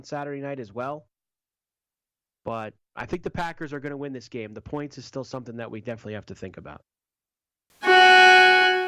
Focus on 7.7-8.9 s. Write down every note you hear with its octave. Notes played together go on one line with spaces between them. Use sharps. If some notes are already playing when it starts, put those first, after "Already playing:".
F#4 G#5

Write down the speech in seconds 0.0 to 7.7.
Saturday night as well. But I think the Packers are going to win this game. The points is still something that we definitely have to think about.